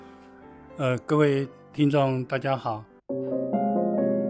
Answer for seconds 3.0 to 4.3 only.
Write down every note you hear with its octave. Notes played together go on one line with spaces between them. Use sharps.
C3 C#5
C#5
C3 C5 D#5
G#3 C#5 F5
F3 C5 D#5
D#5
C3 C#5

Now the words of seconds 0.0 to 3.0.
呃，各位听众，大家好，